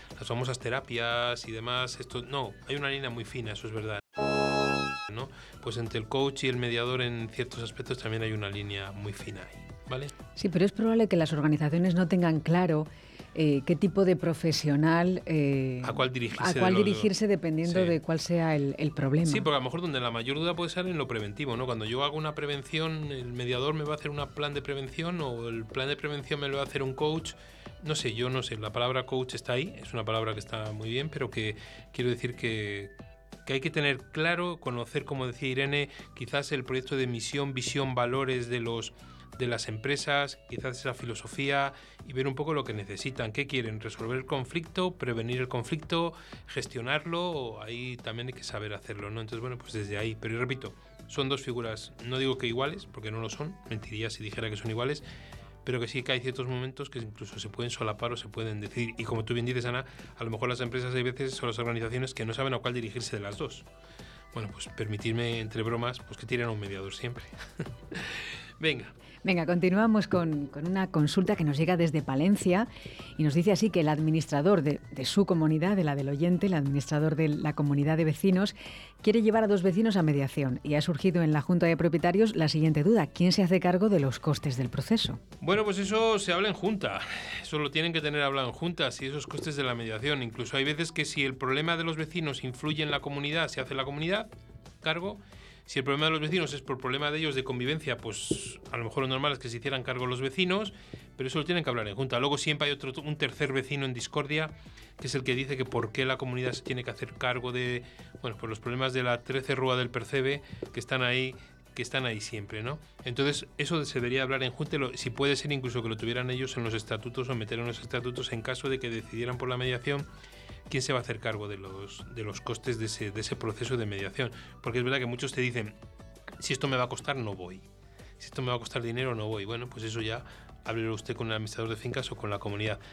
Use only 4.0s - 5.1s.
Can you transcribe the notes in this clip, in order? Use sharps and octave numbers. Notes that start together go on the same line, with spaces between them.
C#2 G#3 G#5 E6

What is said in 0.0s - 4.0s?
las famosas terapias y demás, esto, no, hay una línea muy fina, eso es verdad,